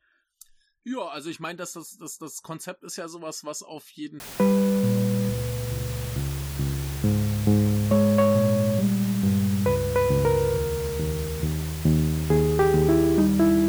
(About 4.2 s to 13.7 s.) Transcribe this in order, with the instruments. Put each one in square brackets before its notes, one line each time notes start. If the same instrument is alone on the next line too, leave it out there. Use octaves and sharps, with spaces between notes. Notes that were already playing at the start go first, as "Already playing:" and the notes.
[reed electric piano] G3 B4
A#2
C#2
C#2
C#2
C#2
G#2
G#2
G#3 C#5
C#5
A#2
G3
G2
C#2 B4
B4
C#2
A#4
D#2
D#2
D#2
D#2
D#2 G#4
G4
D#2
E4
G3 D#4
E4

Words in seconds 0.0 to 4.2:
Ja, also ich meine, dass das, das, das Konzept ist ja sowas, was auf jeden